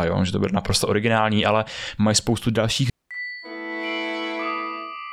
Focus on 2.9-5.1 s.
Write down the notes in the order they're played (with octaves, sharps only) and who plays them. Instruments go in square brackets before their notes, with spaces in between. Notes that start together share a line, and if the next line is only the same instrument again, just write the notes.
[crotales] B6
[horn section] A3 B3 E4
[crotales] C7 D7 F#7
D6 D#6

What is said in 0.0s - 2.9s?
jo? že to bude naprosto originální, ale mají spoustu dalších